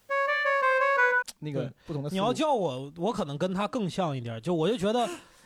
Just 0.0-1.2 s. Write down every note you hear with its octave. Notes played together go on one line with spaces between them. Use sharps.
C#5
D5
C#5
C5
C#5
B4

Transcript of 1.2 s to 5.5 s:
那个不同的。你要叫我，我可能跟他更像一点，就我就觉得。